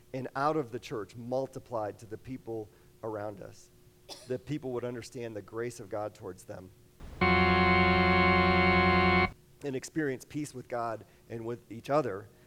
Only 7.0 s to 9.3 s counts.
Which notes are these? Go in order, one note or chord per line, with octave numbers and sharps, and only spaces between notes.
F2 F#3 C#5 C6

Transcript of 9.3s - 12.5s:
and experience peace with God and with each other